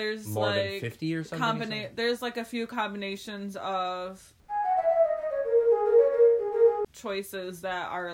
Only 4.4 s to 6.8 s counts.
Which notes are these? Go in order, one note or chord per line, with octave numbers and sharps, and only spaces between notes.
G#5
F#5
E5
E5
D#5
D#5
C#5
A#4
A#4
G#4
A#4
C#5
A#4
G#4
A#4
G#4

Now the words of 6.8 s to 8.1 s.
choices that are